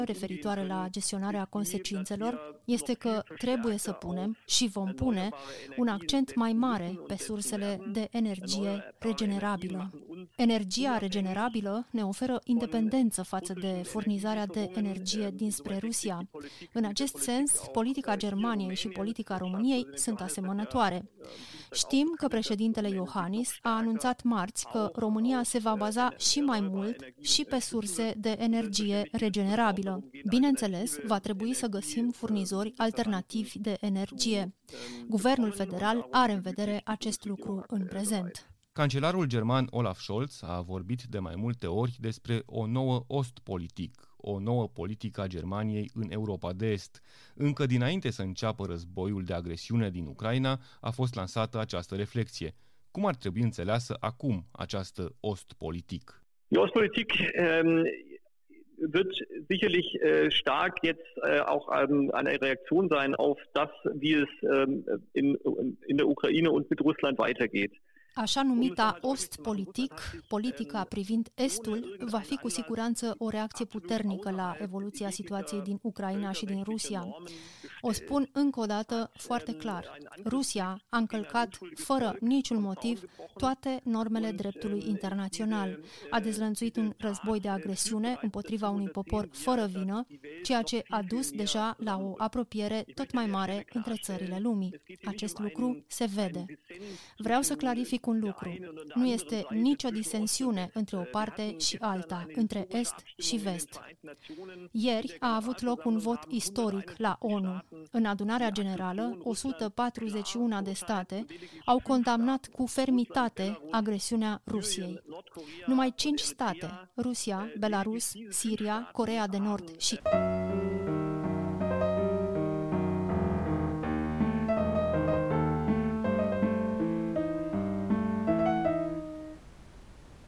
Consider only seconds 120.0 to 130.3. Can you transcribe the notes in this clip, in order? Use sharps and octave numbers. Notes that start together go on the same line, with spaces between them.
D#5
F#2 E5
G3
D#3
F#2
F#2 D#5
C5
D#5
G3
D#3
F#2
E1
D#3
D#2
A3
E5
E1 D#5
D#5
D#3 C5
D#5
C5
D#2 A4
A3
G2 C5
D#5
C5
A3
E3
D#4
G2
A3
E3 E5
E5
F#5
D#4 E5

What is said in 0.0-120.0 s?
referitoare la gestionarea consecințelor este că trebuie să punem și vom pune un accent mai mare pe sursele de energie regenerabilă. Energia regenerabilă ne oferă independență față de furnizarea de energie dinspre Rusia. În acest sens, politica Germaniei și politica României sunt asemănătoare. Știm că președintele Iohannis a anunțat marți că România se va baza și mai mult și pe surse de energie regenerabilă. Bineînțeles, va trebui să găsim furnizori alternativi de energie. Guvernul federal are în vedere acest lucru în prezent. Cancelarul german Olaf Scholz a vorbit de mai multe ori despre o nouă Ostpolitik, o nouă politică a Germaniei în Europa de Est. Încă dinainte să înceapă războiul de agresiune din Ucraina, a fost lansată această reflexie. Cum ar trebui înțeleasă acum această Ostpolitik? Die Ostpolitik ähm, wird sicherlich äh, stark jetzt äh, auch ähm, eine Reaktion sein auf das, wie es ähm, in, in der Ukraine und mit Russland weitergeht. Așa numita Ostpolitik, politica privind Estul, va fi cu siguranță o reacție puternică la evoluția situației din Ucraina și din Rusia. O spun încă o dată foarte clar. Rusia a încălcat, fără niciun motiv, toate normele dreptului internațional. A dezlănțuit un război de agresiune împotriva unui popor fără vină, ceea ce a dus deja la o apropiere tot mai mare între țările lumii. Acest lucru se vede. Vreau să clarific un lucru. Nu este nicio disensiune între o parte și alta, între Est și Vest. Ieri a avut loc un vot istoric la ONU. În adunarea generală, 141 de state au condamnat cu fermitate agresiunea Rusiei. Numai cinci state, Rusia, Belarus, Siria, Corea de Nord și